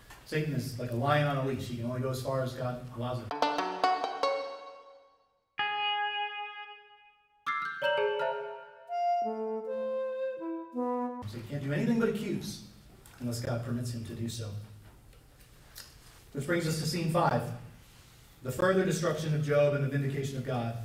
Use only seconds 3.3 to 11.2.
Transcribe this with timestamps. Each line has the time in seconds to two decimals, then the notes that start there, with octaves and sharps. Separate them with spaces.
3.31 D3
3.42 D4
3.58 F#3
3.84 F#4
4.04 G5
4.23 C#5
5.59 G#4
7.47 D6 E6 F6 G#6 A6 C7
7.62 F6 G6
7.82 C#5 D5 A#5 G6 E7 F#7
7.97 G#4 C5 A5
8.19 C5 E5 A5 A#5 F6
8.89 F5
9.24 A3
9.66 C5
10.39 E4
10.74 B3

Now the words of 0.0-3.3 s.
Satan is like a lion on a leash. He can only go as far as God allows him.